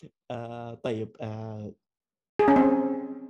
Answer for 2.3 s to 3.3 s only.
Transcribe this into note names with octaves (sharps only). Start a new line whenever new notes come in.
G#4
C#4
C4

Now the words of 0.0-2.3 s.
آه طيب آه